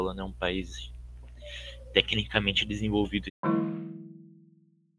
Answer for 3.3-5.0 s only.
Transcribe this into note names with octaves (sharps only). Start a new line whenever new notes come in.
D#3 F3 G3 A3 E4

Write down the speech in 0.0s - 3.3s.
Holanda é um país tecnicamente desenvolvido